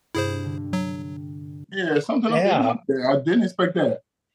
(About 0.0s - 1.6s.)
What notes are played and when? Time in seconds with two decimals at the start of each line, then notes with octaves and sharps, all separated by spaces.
0.15 G2 C3 E4 G#4 C5
0.44 D3
0.73 F#3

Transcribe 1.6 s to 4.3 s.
Yeah, something yeah. up there. I didn't expect that.